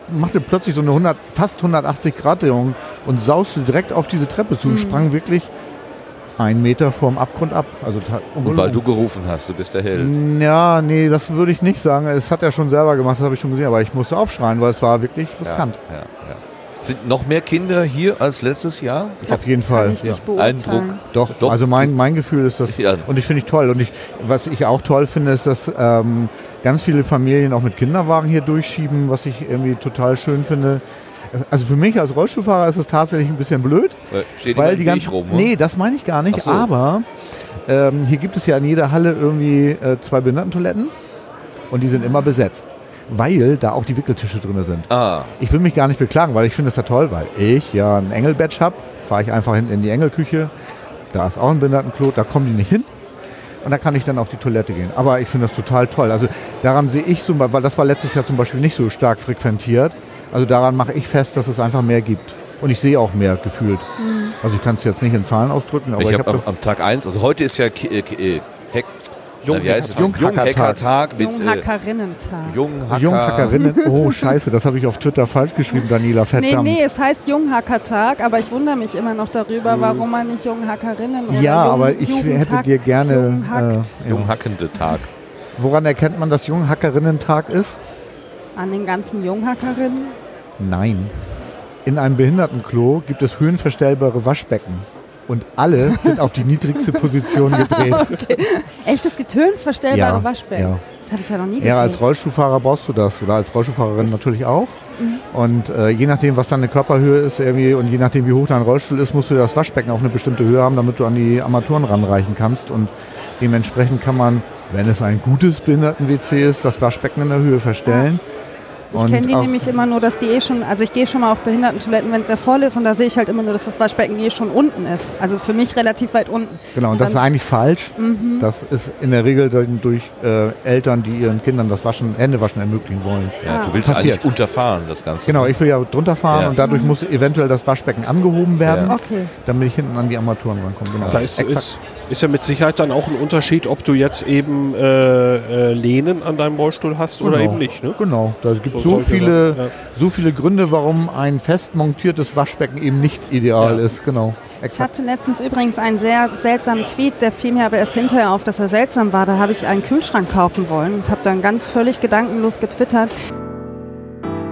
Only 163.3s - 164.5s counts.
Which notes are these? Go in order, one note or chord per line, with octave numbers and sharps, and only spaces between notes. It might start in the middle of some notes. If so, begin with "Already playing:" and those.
Already playing: E2 B2 A3 D4 A4
G2 E3 A3 E4 G4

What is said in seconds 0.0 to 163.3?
machte plötzlich so eine 100, fast 180 Grad Drehung und sauste direkt auf diese Treppe zu und sprang wirklich einen Meter vorm Abgrund ab. Also Und weil du gerufen hast, du bist der Held. Ja, nee, das würde ich nicht sagen. Es hat er schon selber gemacht, das habe ich schon gesehen, aber ich musste aufschreien, weil es war wirklich riskant. Ja, ja, ja. Sind noch mehr Kinder hier als letztes Jahr? Ich Auf jeden Fall. Eindruck. Doch, Doch. also mein, mein Gefühl ist das, und ich finde ich toll. Und ich, was ich auch toll finde, ist, dass ähm, ganz viele Familien auch mit Kinderwagen hier durchschieben, was ich irgendwie total schön finde. Also für mich als Rollstuhlfahrer ist es tatsächlich ein bisschen blöd, Äh, Steht weil die Weg ganzen, rum. oder? nee, das meine ich gar nicht, so. aber ähm, hier gibt es ja in jeder Halle irgendwie äh, zwei Behindertentoiletten und die sind immer besetzt, weil da auch die Wickeltische drin sind. Ah, Ich will mich gar nicht beklagen, weil ich finde es ja toll, weil ich ja ein Engelbadge habe, fahre ich einfach hinten in die Engelküche, da ist auch ein Behindertenklo, da kommen die nicht hin und da kann ich dann auf die Toilette gehen. Aber ich finde das total toll. Also daran sehe ich so, weil das war letztes Jahr zum Beispiel nicht so stark frequentiert, also daran mache ich fest, dass es einfach mehr gibt. Und ich sehe auch mehr gefühlt. Also ich kann es jetzt nicht in Zahlen ausdrücken, aber ich ich, habe am, am Tag 1, also heute ist ja äh, äh, Heck, Jung- na, wie heißt es? Junghackertag. Äh, Junghackerinnentag. Junghacker. Junghackerinnen. Oh Scheiße, das habe ich auf Twitter falsch geschrieben, Daniela, Nee, verdammt. nee, es heißt Junghackertag, aber ich wundere mich immer noch darüber, warum man nicht Junghackerinnen oder Ja, Jung- aber ich hätte Jugendhackt, dir gerne... Junghackt. Äh, ja. Junghackende Tag. Woran erkennt man, dass Junghackerinnen-Tag ist? An den ganzen Junghackerinnen. Nein. In einem Behindertenklo gibt es höhenverstellbare Waschbecken. Und alle sind auf die niedrigste Position gedreht. Echt, es gibt höhenverstellbare Ja, Waschbecken. ja. Das habe ich ja noch nie gesehen. Ja, als Rollstuhlfahrer brauchst du das. Oder als Rollstuhlfahrerin natürlich auch. Mhm. Und äh, je nachdem, was deine Körperhöhe ist irgendwie und je nachdem, wie hoch dein Rollstuhl ist, musst du das Waschbecken auf eine bestimmte Höhe haben, damit du an die Armaturen ranreichen kannst. Und dementsprechend kann man, wenn es ein gutes Behinderten-WC ist, das Waschbecken in der Höhe verstellen. Ich Und kenne die auch- nämlich immer nur, dass die eh schon, also ich gehe schon mal auf Behindertentoiletten, wenn es sehr voll ist und da sehe ich halt immer nur, dass das Waschbecken eh schon unten ist. Also für mich relativ weit unten. Genau, und das ist eigentlich falsch. Mhm. Das ist in der Regel durch äh, Eltern, die ihren Kindern das Waschen, Händewaschen ermöglichen wollen. Ja, Ah. du willst Passiert. eigentlich unterfahren, das Ganze. Genau, ich will ja drunter fahren Ja. und dadurch muss eventuell das Waschbecken angehoben werden, Ja. Okay. damit ich hinten an die Armaturen rankomme. Genau. Da ist, Exakt. ist, ist ja mit Sicherheit dann auch ein Unterschied, ob du jetzt eben äh, äh, Lehnen an deinem Rollstuhl hast oder Genau. eben nicht. Ne? Genau, da gibt So so, viele, ja. so viele Gründe, warum ein fest montiertes Waschbecken eben nicht ideal Ja. ist. Genau. Ich hatte letztens übrigens einen sehr seltsamen Tweet, der fiel mir aber erst hinterher auf, dass er seltsam war. Da habe ich einen Kühlschrank kaufen wollen und habe dann ganz völlig gedankenlos getwittert,